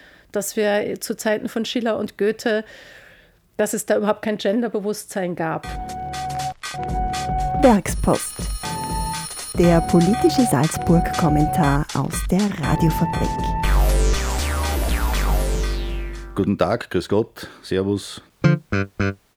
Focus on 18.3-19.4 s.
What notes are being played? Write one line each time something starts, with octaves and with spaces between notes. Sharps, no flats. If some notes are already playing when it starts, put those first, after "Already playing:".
D3 F3
G2
G2